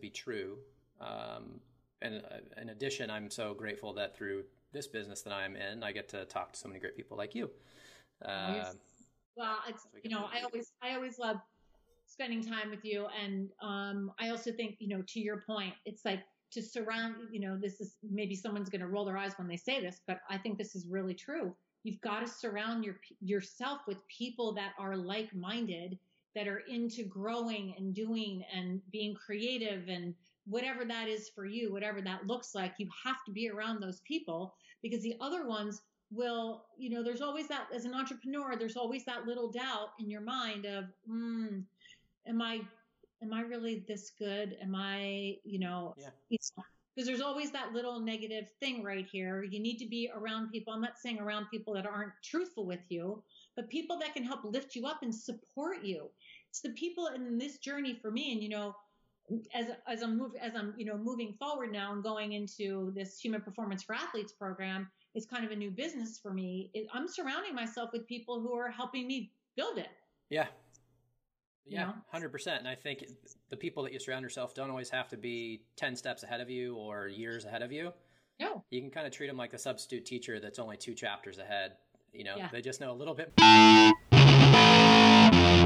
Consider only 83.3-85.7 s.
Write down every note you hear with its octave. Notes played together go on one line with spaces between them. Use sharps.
E4 A5
C2 C#3
A3 B4
F2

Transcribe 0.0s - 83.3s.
be true. Um, and uh, in addition, I'm so grateful that through this business that I'm in, I get to talk to so many great people like you. Uh, well, it's you know, I always I always love spending time with you, and um, I also think you know, to your point, it's like to surround. You know, this is maybe someone's going to roll their eyes when they say this, but I think this is really true You've got to surround your, yourself with people that are like minded, that are into growing and doing and being creative and whatever that is for you, whatever that looks like. You have to be around those people because the other ones will, you know, there's always that, as an entrepreneur, there's always that little doubt in your mind of, hmm, am I am I really this good? Am I, you know, yeah because there's always that little negative thing right here. You need to be around people. I'm not saying around people that aren't truthful with you, but people that can help lift you up and support you. It's the people in this journey for me. And, you know, as, as I'm move, as I'm, you know, moving forward now and going into this human performance for athletes program, it's kind of a new business for me. It, I'm surrounding myself with people who are helping me build it. Yeah. Yeah, hundred percent. And I think the people that you surround yourself don't always have to be ten steps ahead of you or years ahead of you. No, you can kind of treat them like the substitute teacher that's only two chapters ahead. You know, yeah. they just know a little bit